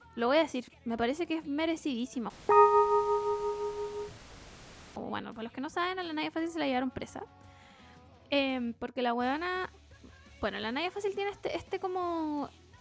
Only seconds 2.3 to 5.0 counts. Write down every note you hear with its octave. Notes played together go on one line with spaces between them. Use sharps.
G#4 A#5 D#6